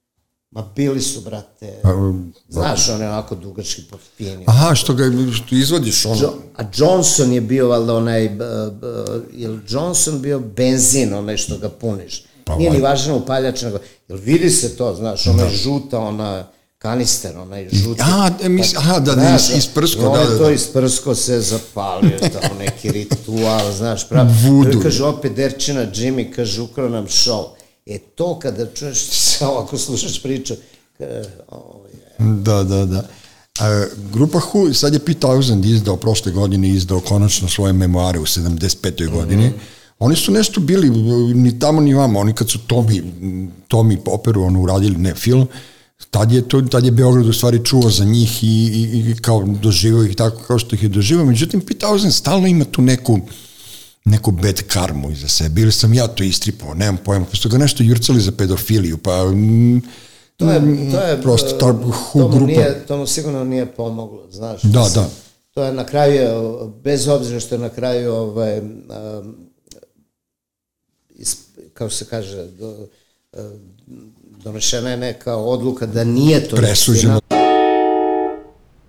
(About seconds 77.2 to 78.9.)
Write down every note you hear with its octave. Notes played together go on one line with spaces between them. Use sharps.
D#4 F4 F#4 G#4 A4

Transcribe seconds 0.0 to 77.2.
Ma bili su, brate, a, um, znaš, on je onako dugački pod fini. Aha, što ga što izvodiš ono. Jo, a Johnson je bio, valjda, onaj, b, b, je Johnson bio benzin, onaj što ga puniš? Pa, Nije ni važno upaljač, nego, jel vidi se to, znaš, ona da. žuta, ona kanister, onaj žuti. Aha, mis, aha da, da, iz, isprsko, da, da, da. to isprsko se zapalio, tamo neki ritual, znaš, prav. Vudu. Kaže, opet Derčina Jimmy, kaže, ukrao nam show. E to kada čuješ, ako slušaš priču, oh, yeah. Da, da, da. A, grupa Who, sad je Pete Townsend izdao prošle godine, izdao konačno svoje memoare u 75. godini. Mm -hmm Oni su nešto bili, ni tamo ni vamo, oni kad su Tomi, Tomi operu ono uradili, ne film, tad je, to, tad je Beograd u stvari čuo za njih i, i, i kao doživao ih tako kao što ih je doživao. Međutim, Pete Townsend stalno ima tu neku, neku bad karmu iza sebe. Ili sam ja to istripao, nemam pojma. Pa su ga nešto jurcali za pedofiliju, pa... Mm, to je, to je, prosto ta tomu grupa. Nije, tomu sigurno nije pomoglo, znaš. Da, da. To je na kraju, bez obzira što je na kraju ovaj, um, kao se kaže, do, e, donešena je neka odluka da nije to Presuđeno istina.